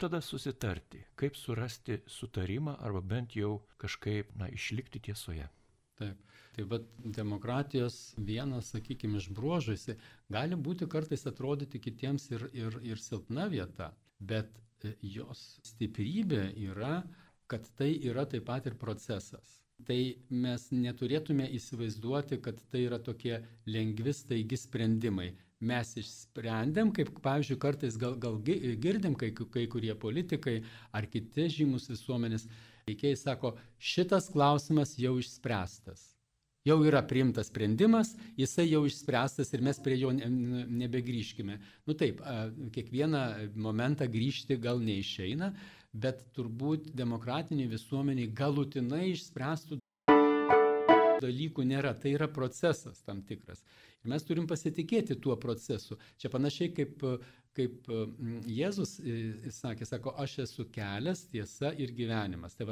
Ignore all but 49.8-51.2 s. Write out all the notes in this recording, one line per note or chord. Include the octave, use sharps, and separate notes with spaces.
D4 A4 F#5 B5
A4 F#5 B5
E4 A4 F#5 B5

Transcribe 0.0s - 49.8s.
tada susitarti, kaip surasti sutarimą arba bent jau kažkaip, na, išlikti tiesoje. Taip. Tai bet demokratijos vienas, sakykime, iš bruožuose gali būti kartais atrodyti kitiems ir, ir, ir silpna vieta, bet jos stiprybė yra, kad tai yra taip pat ir procesas. Tai mes neturėtume įsivaizduoti, kad tai yra tokie lengvi staigi sprendimai. Mes išsprendėm, kaip, pavyzdžiui, kartais gal, gal girdim, kai, kai kurie politikai ar kiti žymus visuomenės veikėjai sako, šitas klausimas jau išspręstas. Jau yra priimtas sprendimas, jisai jau išspręstas ir mes prie jo nebegrįžkime. Nu taip, kiekvieną momentą grįžti gal neišeina, bet turbūt demokratiniai visuomeniai galutinai išspręstų